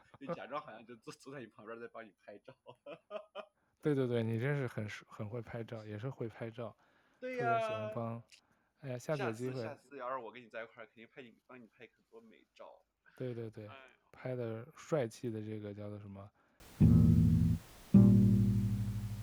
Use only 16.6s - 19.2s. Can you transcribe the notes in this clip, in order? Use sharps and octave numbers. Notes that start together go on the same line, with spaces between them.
G#1 E2 A#2
G#1 A#2 G3